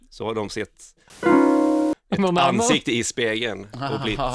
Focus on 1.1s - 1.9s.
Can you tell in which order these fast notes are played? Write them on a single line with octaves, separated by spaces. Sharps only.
B4 F4 D#4 C#4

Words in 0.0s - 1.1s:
Så har de sett